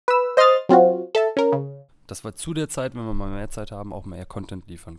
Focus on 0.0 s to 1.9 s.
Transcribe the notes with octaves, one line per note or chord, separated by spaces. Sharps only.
B4 E6
C5 D#5 C6 D#6 F6 A6
F#3 C4 F4 F#4
A4 E5 A5
C#4 A#4
C#3